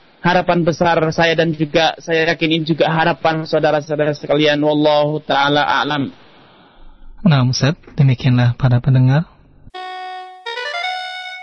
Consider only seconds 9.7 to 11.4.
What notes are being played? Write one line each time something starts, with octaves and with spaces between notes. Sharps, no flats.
F#4
A#4
B4
D5
F5
F#5